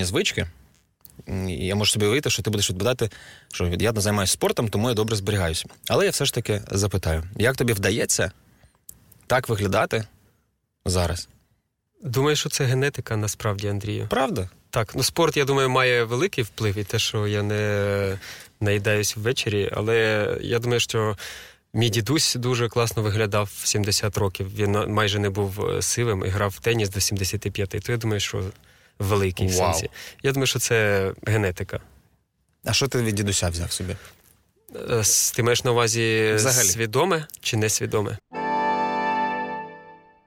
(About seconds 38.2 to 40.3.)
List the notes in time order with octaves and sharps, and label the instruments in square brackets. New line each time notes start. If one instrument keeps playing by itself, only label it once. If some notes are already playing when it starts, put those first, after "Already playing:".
[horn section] G2 E3 B3 A4 D5 A5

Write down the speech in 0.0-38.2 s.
звички, я можу собі уявити, що ти будеш відповідати, що я займаюся спортом, тому я добре зберігаюся. Але я все ж таки запитаю: як тобі вдається так виглядати зараз? Думаю, що це генетика насправді, Андрію. Правда? Так, ну спорт, я думаю, має великий вплив і те, що я не наїдаюсь ввечері, але я думаю, що Мій дідусь дуже класно виглядав в 70 років. Він майже не був е, сивим і грав в теніс до 75. То я думаю, що в великій Вау. сенсі. Я думаю, що це генетика. А що ти від дідуся взяв собі? Е, ти маєш на увазі Взагалі. свідоме чи несвідоме?